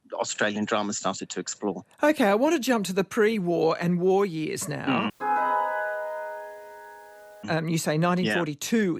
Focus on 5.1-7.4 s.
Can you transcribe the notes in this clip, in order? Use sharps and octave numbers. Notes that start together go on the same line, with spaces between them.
C4 G#4 B4
B4 D#5 A#5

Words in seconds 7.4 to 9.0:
Mm. Um, you say 1942 yeah.